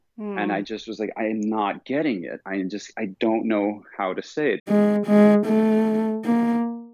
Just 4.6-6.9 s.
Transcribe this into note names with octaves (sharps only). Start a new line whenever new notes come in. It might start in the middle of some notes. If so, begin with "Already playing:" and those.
G#3
G#3
A3
A#3